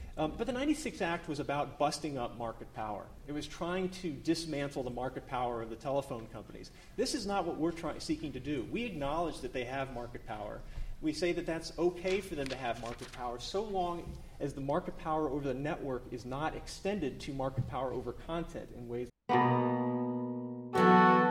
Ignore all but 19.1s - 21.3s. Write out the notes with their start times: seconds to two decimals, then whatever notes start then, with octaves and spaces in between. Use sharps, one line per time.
19.29 B2 A#3 B3
20.75 E3 F#3 B3 F#4 A4